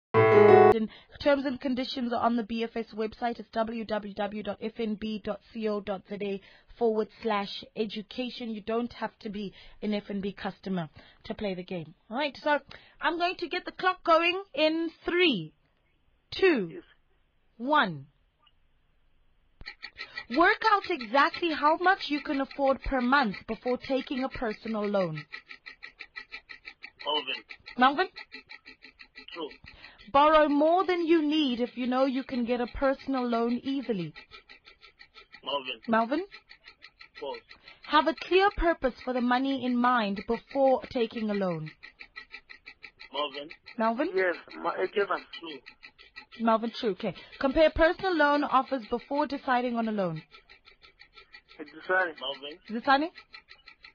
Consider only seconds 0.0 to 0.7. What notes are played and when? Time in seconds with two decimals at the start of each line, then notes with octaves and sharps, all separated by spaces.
0.14 A2
0.32 G#3
0.48 F#4